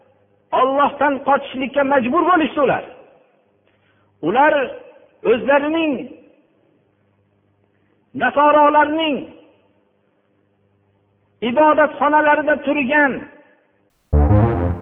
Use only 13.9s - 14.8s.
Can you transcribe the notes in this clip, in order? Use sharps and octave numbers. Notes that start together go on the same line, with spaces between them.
D2
G#2
A#2
F2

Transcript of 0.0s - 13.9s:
ollohdan qochishlikka majbur bo'lishdi ular. Ular o'zlarining nasorolarning ibodatxonalarida turgan